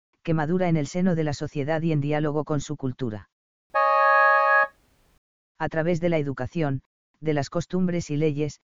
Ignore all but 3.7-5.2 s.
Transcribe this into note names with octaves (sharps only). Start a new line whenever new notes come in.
C#5 D#5 G#5